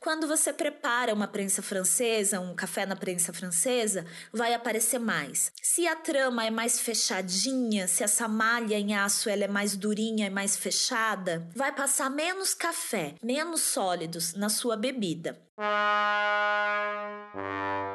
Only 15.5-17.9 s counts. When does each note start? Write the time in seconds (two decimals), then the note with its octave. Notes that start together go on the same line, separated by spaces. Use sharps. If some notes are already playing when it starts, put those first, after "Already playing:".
15.60 G#3
17.35 G2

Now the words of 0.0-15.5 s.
Quando você prepara uma prensa francesa, um café na prensa francesa, vai aparecer mais. Se a trama é mais fechadinha, se essa malha em aço ela é mais durinha e mais fechada, vai passar menos café, menos sólidos na sua bebida.